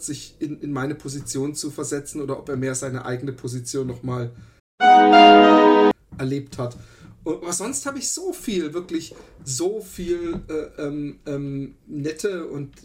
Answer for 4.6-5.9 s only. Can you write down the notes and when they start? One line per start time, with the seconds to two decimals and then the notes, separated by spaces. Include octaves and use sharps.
4.82 G#3 B3 D#4 F#5
5.12 F5
5.43 D#5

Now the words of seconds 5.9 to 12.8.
erlebt hat. Und, aber sonst habe ich so viel, wirklich so viel äh, ähm, ähm, nette und